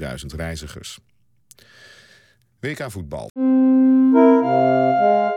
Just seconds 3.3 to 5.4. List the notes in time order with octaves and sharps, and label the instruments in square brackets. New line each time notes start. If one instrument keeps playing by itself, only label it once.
[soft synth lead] C4
[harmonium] E4 A#4
[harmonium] C3 [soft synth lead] F5
[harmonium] G#3